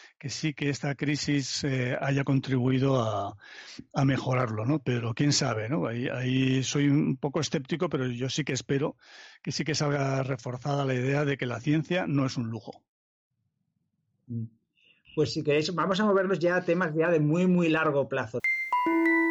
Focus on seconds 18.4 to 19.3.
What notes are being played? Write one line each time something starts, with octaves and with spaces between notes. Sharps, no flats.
C7
B5
E4
B6